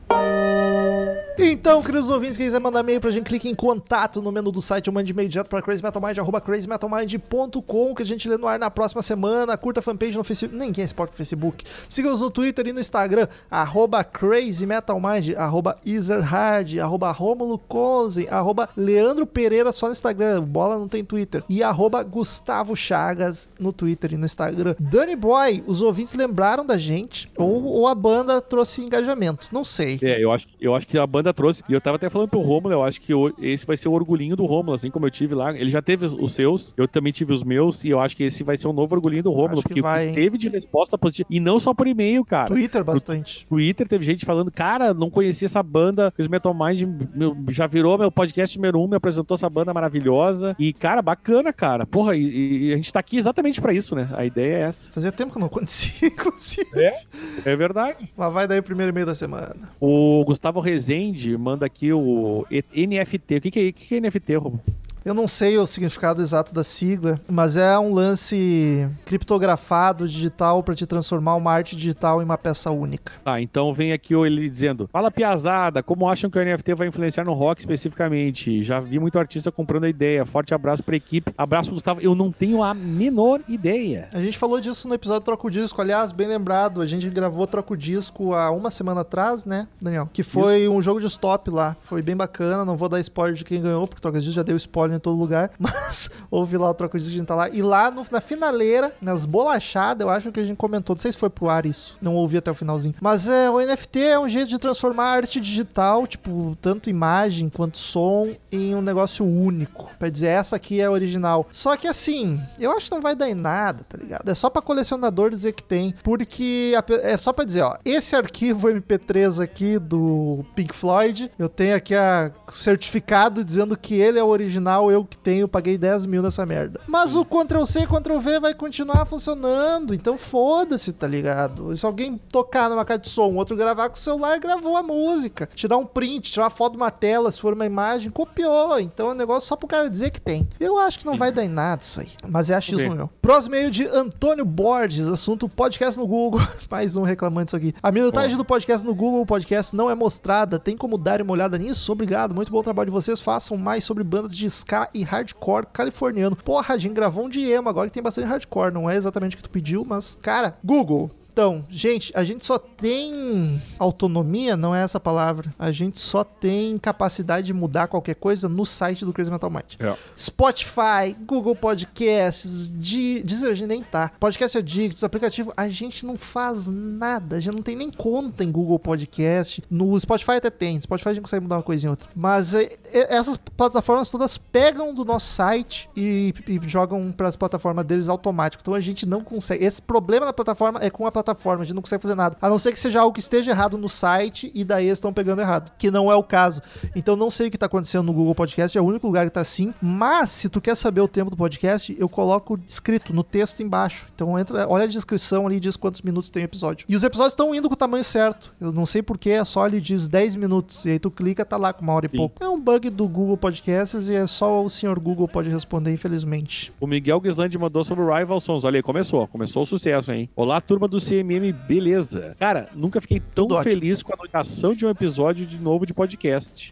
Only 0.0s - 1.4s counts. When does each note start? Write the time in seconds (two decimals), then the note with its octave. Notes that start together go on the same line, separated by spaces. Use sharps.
0.10 G3 A#4 D5 D#5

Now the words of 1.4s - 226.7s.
Então, queridos ouvintes, quem quiser mandar e-mail pra gente, clique em contato no menu do site ou mande e-mail direto pra crazymetalmind, arroba crazymetalmind.com, que a gente lê no ar na próxima semana. Curta a fanpage no Facebook, ninguém se porta no Facebook. Siga-nos no Twitter e no Instagram, arroba crazymetalmind, arroba easerhard, arroba romulo arroba leandro pereira só no Instagram, bola não tem Twitter, e arroba gustavo chagas no Twitter e no Instagram. Danny Boy, os ouvintes lembraram da gente, ou, ou a banda trouxe engajamento, não sei. É, eu acho, eu acho que a banda trouxe. E eu tava até falando pro Romulo, eu acho que esse vai ser o orgulhinho do Romulo, assim como eu tive lá. Ele já teve os- seus, eu também tive os meus, e eu acho que esse vai ser o novo orgulhinho do Romulo, porque vai, teve de resposta positiva. E não só por e-mail, cara. Twitter bastante. Twitter teve gente falando, cara, não conhecia essa banda, os Metal Mind meu- já virou meu podcast número um, me apresentou essa banda maravilhosa. E, cara, bacana, cara. Porra, e, e a gente tá aqui exatamente pra isso, né? A ideia é essa. Fazia tempo que eu não acontecia, inclusive. É verdade. Mas vai daí o primeiro e-mail da semana. O Gustavo Rezende manda aqui o NFT. O que, que, é, que, que é NFT, Romulo? Eu não sei o significado exato da sigla, mas é um lance criptografado digital para te transformar uma arte digital em uma peça única. Tá, então vem aqui o- ele dizendo: Fala piazada, como acham que o NFT vai influenciar no rock especificamente? Já vi muito artista comprando a ideia. Forte abraço pra equipe. Abraço, Gustavo. Eu não tenho a menor ideia. A gente falou disso no episódio Troco Disco, aliás, bem lembrado, a gente gravou Troco Disco há uma semana atrás, né, Daniel? Que foi um jogo de stop lá, foi bem bacana, não vou dar spoiler de quem ganhou, porque o Troco Disco já deu spoiler em todo lugar, mas ouve lá o Disco, a gente tá lá. E lá no- na finaleira, nas bolachadas, eu acho que a gente comentou, não sei se foi pro ar isso, não ouvi até o finalzinho. Mas é, o NFT é um jeito de transformar a arte digital, tipo, tanto imagem quanto som, em um negócio único. Pra dizer, essa aqui é original. Só que assim, eu acho que não vai dar em nada, tá ligado? É só pra colecionador dizer que tem. Porque a é só pra dizer, ó, esse arquivo MP3 aqui do Pink Floyd, eu tenho aqui a certificado dizendo que ele é o original, eu que tenho, paguei 10 mil nessa merda. Mas o Ctrl-C, Ctrl-V vai continuar funcionando, então foda-se, tá ligado? Se alguém tocar numa caixa de som, um outro gravar com o celular, gravou a música. Tirar um print, tirar uma foto de uma tela, se for uma imagem, copiou. Então é um negócio só pro cara dizer que tem. Eu acho que não vai dar em nada isso aí. Mas é achismo Ok. meu. Próximo e-mail de Antônio Borges, assunto podcast no Google. Mais um reclamante isso aqui. A minutagem do podcast no Google Podcast não é mostrada. Tem como dar uma olhada nisso? Obrigado. Muito bom trabalho de vocês. Façam mais sobre bandas de ska e hardcore californiano. Porra, a gente gravou um de emo agora que tem bastante hardcore. Não é exatamente o que tu pediu, mas, cara, Google. Então, gente, a gente só tem autonomia, não é essa palavra. A gente só tem capacidade de mudar qualquer coisa no site do Crazy Metal Mind. É. Spotify, Google Podcasts, Di- Deezer, a gente nem tá. Podcast Addicts, aplicativo, a gente não faz nada. A gente não tem nem conta em Google Podcast. No Spotify até tem. Spotify a gente consegue mudar uma coisa em outra. Mas é, é, essas plataformas todas pegam do nosso site e, e jogam para as plataformas deles automático. Então a gente não consegue. Esse problema da plataforma é com a plataforma plataforma, a gente não consegue fazer nada. A não ser que seja algo que esteja errado no site e daí eles estão pegando errado, que não é o caso. Então não sei o que tá acontecendo no Google Podcast, é o único lugar que tá assim. Mas se tu quer saber o tempo do podcast, eu coloco escrito no texto embaixo. Então entra, olha a descrição ali, diz quantos minutos tem o episódio. E os episódios estão indo com o tamanho certo. Eu não sei porquê, é só ele diz 10 minutos. E aí tu clica, tá lá com uma hora e Sim. pouco. É um bug do Google Podcasts e é só o senhor Google pode responder, infelizmente. O Miguel Guislandi mandou sobre o Rival Sons. Olha aí, começou. Começou o sucesso, hein? Olá, turma do CMM, beleza? Cara, nunca fiquei tão feliz com a notificação de um episódio de novo de podcast.